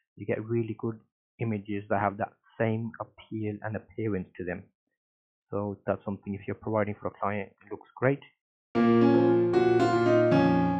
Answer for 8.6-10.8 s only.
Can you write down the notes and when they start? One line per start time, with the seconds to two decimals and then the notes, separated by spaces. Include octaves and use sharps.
8.75 A#2 A#3
9.01 C#4
9.14 F3
9.53 A#2 F#4
9.80 F4
9.93 A#2
10.06 D#4
10.31 F2 C#4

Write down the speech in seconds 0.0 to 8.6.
You get really good images that have that same appeal and appearance to them. So that's something if you're providing for a client it looks great.